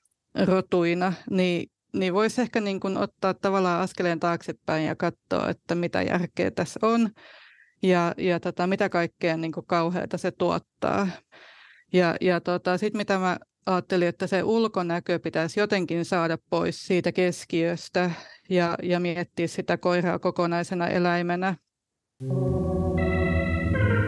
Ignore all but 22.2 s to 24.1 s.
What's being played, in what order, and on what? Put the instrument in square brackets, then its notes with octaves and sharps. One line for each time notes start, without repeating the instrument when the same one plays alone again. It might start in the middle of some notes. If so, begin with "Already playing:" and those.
Already playing: [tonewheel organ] C3
F#3
E2
F#3
E2
F#3 E5
E2
E2
E2
G#2
C5
G#2 B4
A#4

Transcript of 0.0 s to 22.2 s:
rotuina, niin, niin voisi ehkä niin kuin ottaa tavallaan askeleen taaksepäin ja katsoa, että mitä järkeä tässä on ja, ja tota, mitä kaikkea niin kuin kauheata se tuottaa. Ja, ja tota, sitten mitä mä ajattelin, että se ulkonäkö pitäisi jotenkin saada pois siitä keskiöstä ja, ja miettiä sitä koiraa kokonaisena eläimenä.